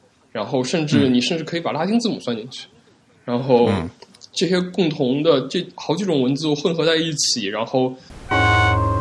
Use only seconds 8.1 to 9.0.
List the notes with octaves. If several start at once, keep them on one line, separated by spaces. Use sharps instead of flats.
E2 G#2 D#3 C#4 C5 F#5